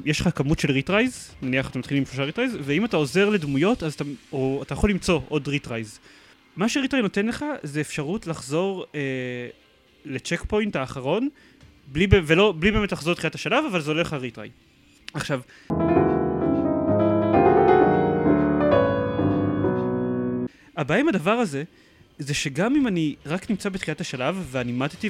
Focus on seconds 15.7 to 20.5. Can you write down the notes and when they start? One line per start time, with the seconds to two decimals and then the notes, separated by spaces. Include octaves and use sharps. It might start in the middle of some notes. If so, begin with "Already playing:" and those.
Already playing: F1 D#2 C#3 E3 G#3
15.80 E4
15.88 F4
15.95 D#2 C#3 E3 G#3 E4 F#4
16.41 F#2 D3 G3 C4 E4
16.64 D#4
16.87 G#2 F3 G#3 D#4
16.99 E4
17.10 E4
17.22 E4
17.33 D2 C#3 F3 A#3 F4 G4
17.45 F#4 G#4
17.56 G4 A4
17.68 F#4 G#4
17.79 G2 D#3 F#3 A#3
18.25 D2 D3 F#3
18.60 D5
18.71 A1 G2 D3 B4 C#5
19.18 G#1 G2 D3 F#3
19.63 B2 F#3 B3